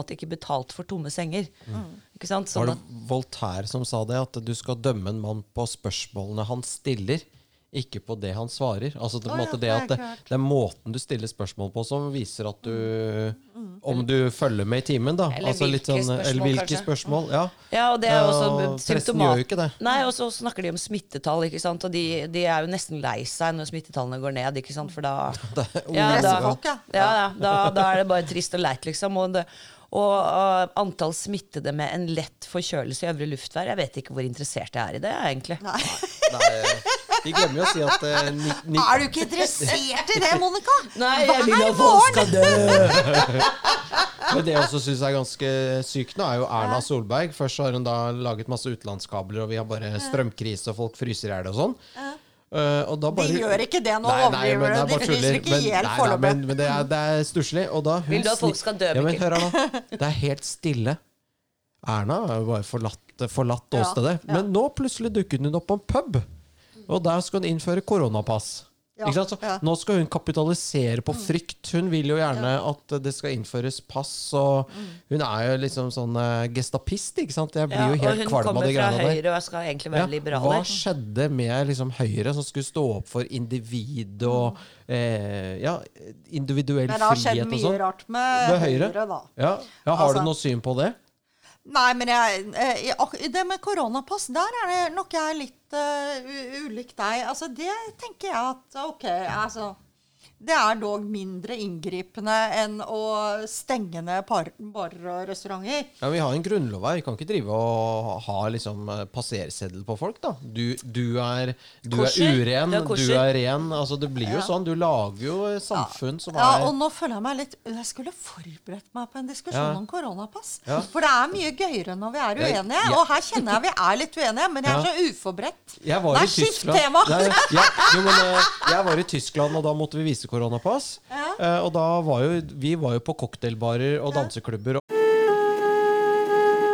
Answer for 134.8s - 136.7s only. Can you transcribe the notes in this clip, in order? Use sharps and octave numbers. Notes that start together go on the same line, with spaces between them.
A4
G#4
G#4
G#4